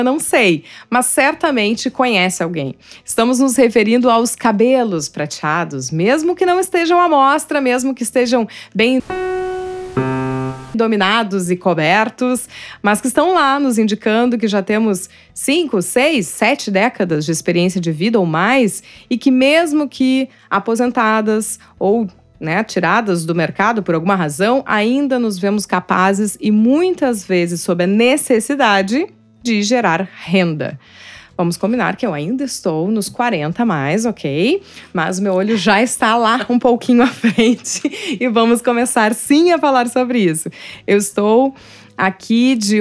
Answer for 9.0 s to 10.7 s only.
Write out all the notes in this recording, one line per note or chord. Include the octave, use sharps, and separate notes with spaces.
F#4
C3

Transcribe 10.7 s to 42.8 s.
dominados e cobertos, mas que estão lá nos indicando que já temos cinco, seis, sete décadas de experiência de vida ou mais e que, mesmo que aposentadas ou né, tiradas do mercado por alguma razão, ainda nos vemos capazes e muitas vezes sob a necessidade de gerar renda. Vamos combinar que eu ainda estou nos 40 mais, ok? Mas meu olho já está lá um pouquinho à frente e vamos começar sim a falar sobre isso. Eu estou aqui de